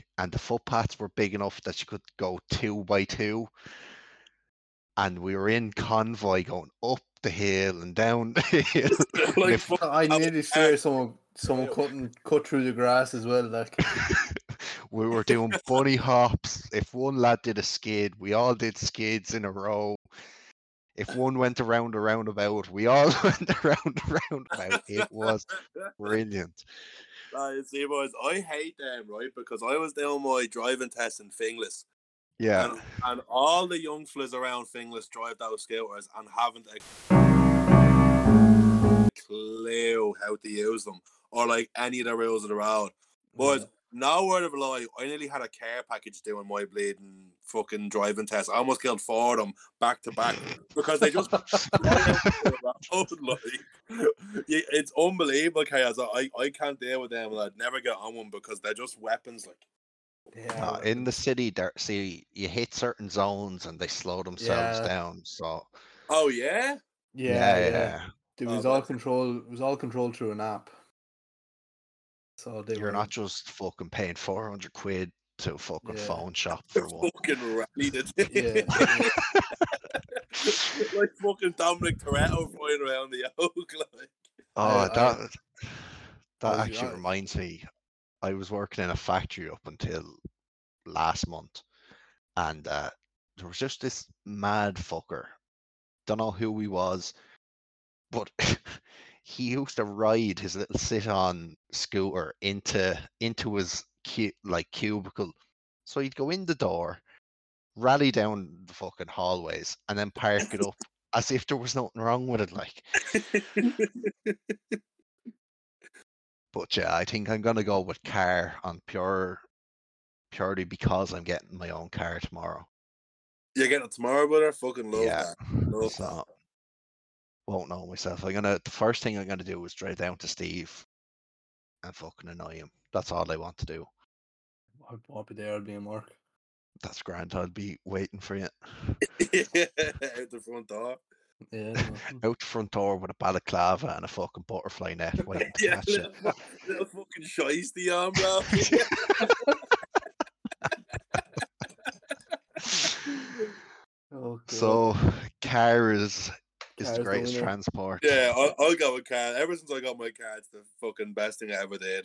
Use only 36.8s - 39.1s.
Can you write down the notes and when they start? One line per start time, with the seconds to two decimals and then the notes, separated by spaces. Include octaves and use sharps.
37.10 C2 C3 D#3 F#3
37.68 C2 C3 D#3 F#3
38.25 A1 A2 G#3
38.82 A1 A2 G#3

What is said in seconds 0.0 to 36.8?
and the footpaths were big enough that you could go two by two, and we were in convoy going up the hill and down the hill. like If- I I'm- nearly swear someone someone cutting cut through the grass as well. Like we were doing bunny hops. If one lad did a skid, we all did skids in a row. If one went around a roundabout, we all went around a roundabout. It was brilliant. Uh, see, boys, I hate them, right? Because I was doing my driving test in Finglas, Yeah, and, and all the young fellas around Finglas drive those scooters and haven't a